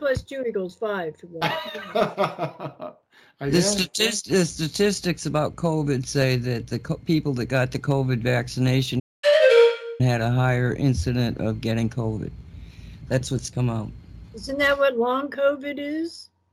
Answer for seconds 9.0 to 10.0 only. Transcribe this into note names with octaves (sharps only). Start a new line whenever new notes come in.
D5
D#5
C5
A#4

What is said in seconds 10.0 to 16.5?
had a higher incident of getting COVID. That's what's come out. Isn't that what long COVID is?